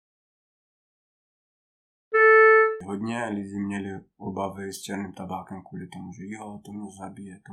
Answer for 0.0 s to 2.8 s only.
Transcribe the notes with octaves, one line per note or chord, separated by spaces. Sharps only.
A4